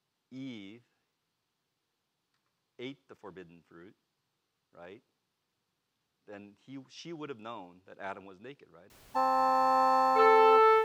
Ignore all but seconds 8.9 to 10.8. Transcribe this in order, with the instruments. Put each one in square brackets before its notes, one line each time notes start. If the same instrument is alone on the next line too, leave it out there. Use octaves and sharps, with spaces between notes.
[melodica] C4 A5
[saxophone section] A4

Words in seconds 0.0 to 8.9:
Eve ate the forbidden fruit, right, then he, she would have known that Adam was naked, right?